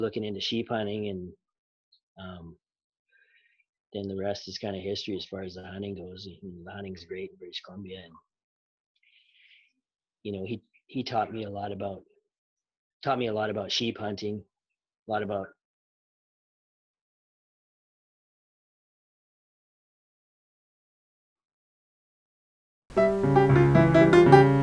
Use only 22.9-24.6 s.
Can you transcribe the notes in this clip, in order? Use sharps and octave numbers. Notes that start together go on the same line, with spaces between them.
G3 E5
C#3
G4
C#2
F4
E3 E4
E4
G3
F4
C#3
G4